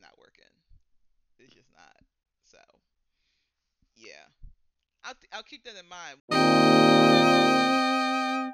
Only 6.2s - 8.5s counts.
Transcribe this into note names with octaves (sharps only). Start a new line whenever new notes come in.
D#2 A#2 C4 D#5 G5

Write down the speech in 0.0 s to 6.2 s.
not working. It's just not. So yeah. I'll, I'll keep that in mind